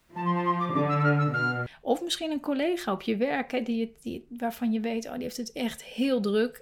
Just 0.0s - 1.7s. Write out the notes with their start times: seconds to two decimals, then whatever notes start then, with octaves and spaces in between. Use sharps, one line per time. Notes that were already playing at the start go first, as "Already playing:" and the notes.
0.16 F3 A5
0.25 C6
0.36 A5
0.45 C6
0.60 D6
0.75 D3 D6
0.89 E6
0.99 E6
1.04 F6
1.18 E6
1.32 B2 F6